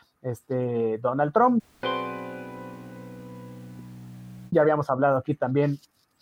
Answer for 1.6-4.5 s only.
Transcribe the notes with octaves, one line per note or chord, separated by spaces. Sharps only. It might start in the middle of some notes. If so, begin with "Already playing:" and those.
B1 C4 F#4 G#4 B4 C5 D5 C6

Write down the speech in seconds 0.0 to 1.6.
este, Donald Trump.